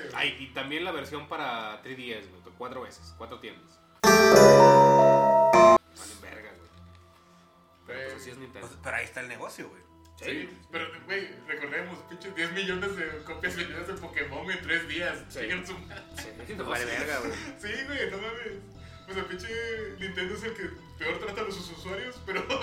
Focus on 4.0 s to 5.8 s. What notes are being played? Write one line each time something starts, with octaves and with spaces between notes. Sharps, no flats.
A3 G4
C#2 B4
A#5
E5 A#5
A#2 E5 C6 D7